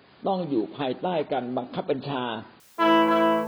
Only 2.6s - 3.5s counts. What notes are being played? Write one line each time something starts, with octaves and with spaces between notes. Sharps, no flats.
A2 E3 A3 E4
E4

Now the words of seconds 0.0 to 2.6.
ต้องอยู่ภายใต้การบังคับบัญชา